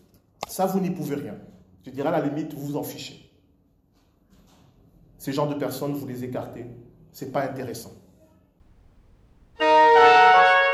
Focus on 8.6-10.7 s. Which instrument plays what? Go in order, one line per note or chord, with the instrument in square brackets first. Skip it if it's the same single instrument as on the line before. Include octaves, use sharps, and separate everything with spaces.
[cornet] D#4 [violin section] A#4 [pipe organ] A#5
[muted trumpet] A4 [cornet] F#5
[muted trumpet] C#5